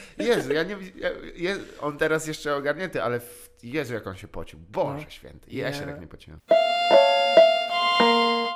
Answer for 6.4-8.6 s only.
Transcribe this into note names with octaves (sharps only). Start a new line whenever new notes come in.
E5 F5
C#5 E5 A5
E5
F5 C6
A#3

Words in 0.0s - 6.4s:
Jezu, ja nie ja, je, On teraz jeszcze ogarnięty, ale w, Jezu, jak on się pocił. Boże No. święty. Ja, się tak nie pociłem.